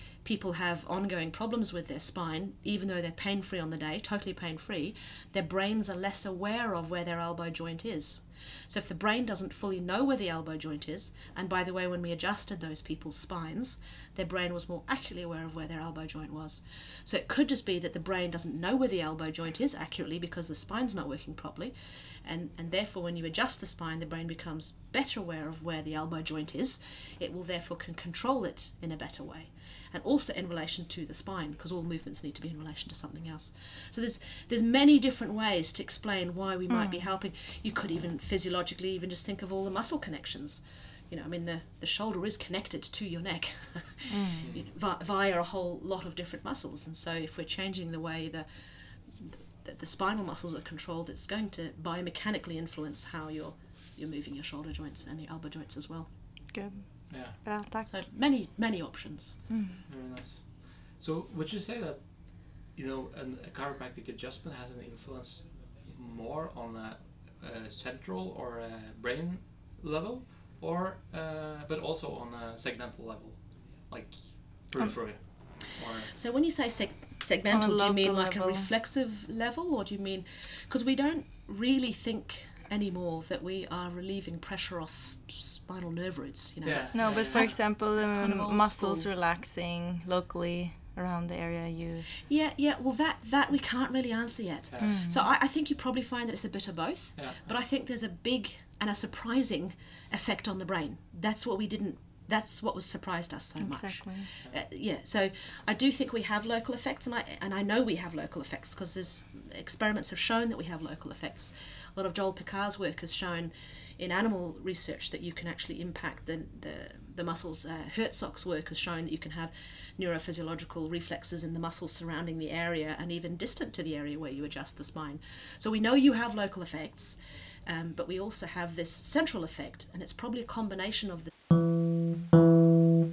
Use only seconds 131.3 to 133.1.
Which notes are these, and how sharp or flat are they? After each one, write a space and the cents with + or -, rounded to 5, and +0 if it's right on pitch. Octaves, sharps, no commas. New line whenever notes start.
E3 +25
E3 +10